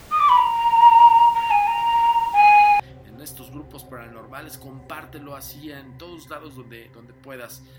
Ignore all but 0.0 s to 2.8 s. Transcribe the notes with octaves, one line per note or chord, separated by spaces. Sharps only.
D#6
D6
B5
A#5
A#5
G#5
A#5
G#5